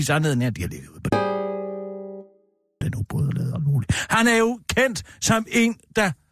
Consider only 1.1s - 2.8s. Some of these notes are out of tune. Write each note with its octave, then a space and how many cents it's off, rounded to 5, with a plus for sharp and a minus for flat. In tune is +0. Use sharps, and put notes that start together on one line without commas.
G3 -10 G#4 -15 C5 +0